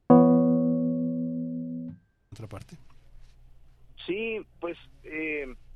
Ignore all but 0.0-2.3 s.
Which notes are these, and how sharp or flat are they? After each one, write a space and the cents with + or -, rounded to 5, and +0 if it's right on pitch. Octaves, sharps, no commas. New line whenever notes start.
E3 +35 B3 +0 C#5 +0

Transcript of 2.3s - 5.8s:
otra parte? Sí, pues eh,